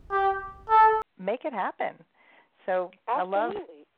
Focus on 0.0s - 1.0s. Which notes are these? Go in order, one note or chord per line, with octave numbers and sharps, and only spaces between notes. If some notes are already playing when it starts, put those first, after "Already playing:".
G4
A4